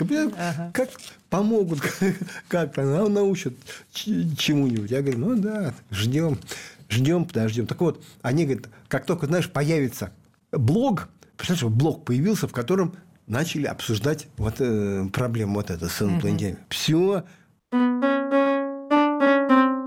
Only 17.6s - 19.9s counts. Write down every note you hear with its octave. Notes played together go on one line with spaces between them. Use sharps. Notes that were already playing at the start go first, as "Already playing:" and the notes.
B3
C#4
C#4
D4
C#4
C4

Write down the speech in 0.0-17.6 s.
Как, ага. как помогут, как-то научат чему-нибудь? Я говорю, ну, да, ждем, ждем, подождем. Так вот, они говорят, как только, знаешь, появится блог, представляешь, блог появился, в котором начали обсуждать вот, э, проблему вот эту с инопланетянами. Угу. Все,